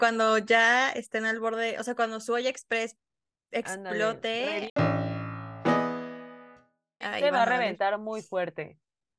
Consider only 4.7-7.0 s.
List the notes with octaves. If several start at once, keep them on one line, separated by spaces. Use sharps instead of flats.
A1 D4
E3 B3 G#4 D5 D#5